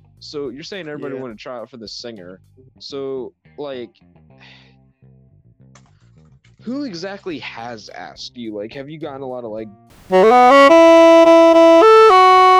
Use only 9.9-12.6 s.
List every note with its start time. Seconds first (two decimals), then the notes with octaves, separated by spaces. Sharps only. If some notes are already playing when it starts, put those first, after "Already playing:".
10.12 F#3
10.23 A3
10.31 B3
10.51 C#4
10.69 E4
11.25 E4
11.54 E4
11.82 A4
12.10 F#4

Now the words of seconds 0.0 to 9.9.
So you're saying everybody Yeah. want to try out for the singer. So like, who exactly has asked you? Like, have you gotten a lot of like